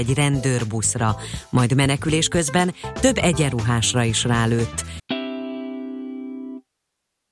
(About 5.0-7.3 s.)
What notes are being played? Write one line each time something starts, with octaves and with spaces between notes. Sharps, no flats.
C4 D4 E4 G4 E5